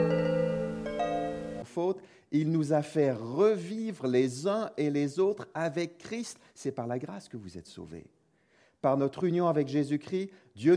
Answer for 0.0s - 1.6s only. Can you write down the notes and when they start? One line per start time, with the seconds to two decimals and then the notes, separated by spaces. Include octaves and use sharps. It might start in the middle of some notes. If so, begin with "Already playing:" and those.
Already playing: E3 A3 D4 A4 B4
0.10 C5
0.18 B4
0.25 C5
0.86 D5
0.99 F5